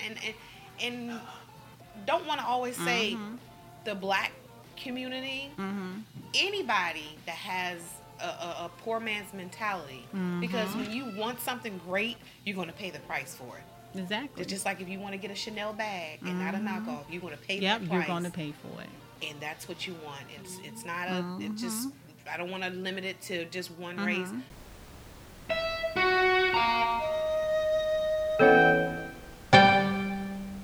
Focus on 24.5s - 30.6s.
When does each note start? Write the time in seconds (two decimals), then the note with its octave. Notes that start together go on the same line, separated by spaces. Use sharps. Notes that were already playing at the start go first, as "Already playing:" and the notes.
25.50 E5
25.96 F#4
26.54 F5 A#5
27.00 D#5
28.39 E3 B3 C#4 A4 C#5 F#5 G5
29.53 G3 D5 G5